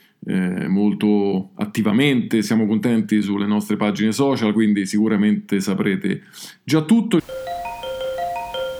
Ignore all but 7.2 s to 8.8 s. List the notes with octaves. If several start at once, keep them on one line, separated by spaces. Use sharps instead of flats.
C5
F5
A#5
C5
C5
F5
A#5
C5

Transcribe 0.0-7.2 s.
eh, molto attivamente, siamo contenti sulle nostre pagine social, quindi sicuramente saprete già tutto.